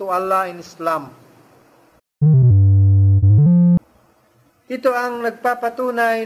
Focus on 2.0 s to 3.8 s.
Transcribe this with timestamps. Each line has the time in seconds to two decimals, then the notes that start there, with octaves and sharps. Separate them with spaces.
2.21 D3
2.26 D#3
2.34 C3
2.42 B2
2.51 G2
3.22 G2
3.30 G#2
3.38 D3
3.46 F3